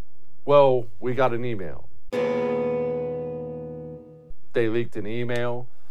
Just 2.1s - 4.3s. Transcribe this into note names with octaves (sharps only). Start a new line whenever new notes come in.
D#2 A#2 G#3 B3